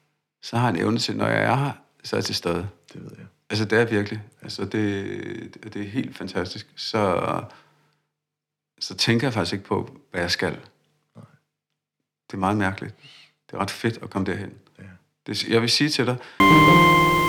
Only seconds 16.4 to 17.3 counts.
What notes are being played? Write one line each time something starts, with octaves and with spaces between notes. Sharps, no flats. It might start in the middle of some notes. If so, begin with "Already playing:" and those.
Already playing: G2 D4 C6
D#3
F3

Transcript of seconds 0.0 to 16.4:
så har jeg en evne til, når jeg er her, så er jeg til stede. Det ved jeg. Altså, det er virkelig. Altså, det, det er helt fantastisk. Så, så tænker jeg faktisk ikke på, hvad jeg skal. Nej. Det er meget mærkeligt. Det er ret fedt at komme derhen. Ja. Det, jeg vil sige til dig,